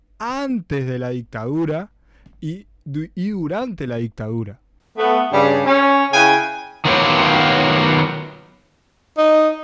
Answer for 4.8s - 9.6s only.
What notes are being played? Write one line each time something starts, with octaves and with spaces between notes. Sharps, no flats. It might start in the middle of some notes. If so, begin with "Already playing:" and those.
A3 B3
G2 C#3 G3
C#4
C#3 E4 G#4 B4 G5 G#5
D#3 F#3 B3 F4 G4 C#5
D#4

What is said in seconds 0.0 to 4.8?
antes de la dictadura y, y durante la dictadura